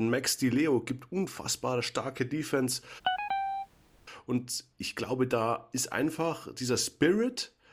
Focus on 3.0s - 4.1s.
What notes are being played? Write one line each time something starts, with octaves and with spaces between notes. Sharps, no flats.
F#5
G#5
G5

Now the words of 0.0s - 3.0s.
Max Di Leo gibt unfassbare starke Defense